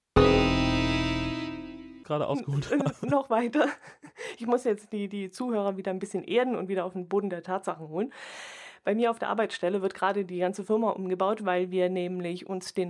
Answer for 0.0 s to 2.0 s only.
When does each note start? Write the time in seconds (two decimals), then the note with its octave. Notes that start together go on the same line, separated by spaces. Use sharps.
0.16 E1 C4 D#4 E4 G#4 B4 D#6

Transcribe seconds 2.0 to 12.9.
gerade ausgeholt habe. noch weiter. Ich muss jetzt die, die Zuhörer wieder ein bisschen erden und wieder auf den Boden der Tatsachen holen. Bei mir auf der Arbeitsstelle wird gerade die ganze Firma umgebaut, weil wir nämlich uns den